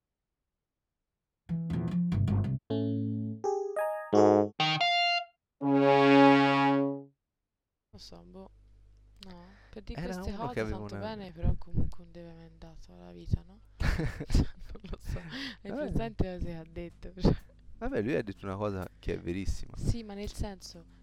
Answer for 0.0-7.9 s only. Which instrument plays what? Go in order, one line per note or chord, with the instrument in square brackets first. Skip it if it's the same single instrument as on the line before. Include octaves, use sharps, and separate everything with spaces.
[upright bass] E3
A#1 E2
E3 F3
G1 C2
G1
C2
[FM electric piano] A2 A3 C#4
G4 G#4
D#5 G#5 A#5
[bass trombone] G#2 [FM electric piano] G#3 F#4 A4
[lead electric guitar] D#3
F5
[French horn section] C#3 C#4